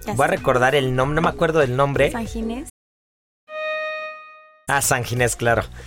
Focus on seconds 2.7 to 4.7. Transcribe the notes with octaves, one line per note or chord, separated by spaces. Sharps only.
D#5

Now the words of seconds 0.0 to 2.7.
Ya Voy a recordar el nombre, no me acuerdo del nombre. San Ginés.